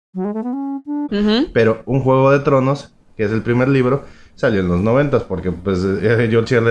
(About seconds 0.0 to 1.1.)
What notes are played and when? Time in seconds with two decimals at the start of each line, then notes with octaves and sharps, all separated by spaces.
0.14 F#3
0.24 G#3
0.33 A3
0.43 B3
0.53 C#4
0.86 D4